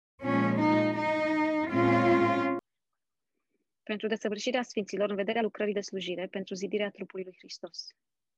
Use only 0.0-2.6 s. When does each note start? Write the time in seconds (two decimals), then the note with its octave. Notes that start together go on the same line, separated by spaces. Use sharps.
0.22 A#2 F3 G#3 C#4
0.60 D#4
0.96 D#4
1.70 A#2 G#3 C4 C#4 F4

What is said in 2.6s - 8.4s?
Pentru desăvârșirea sfinților în vederea lucrării de slujire, pentru zidirea trupului lui Hristos.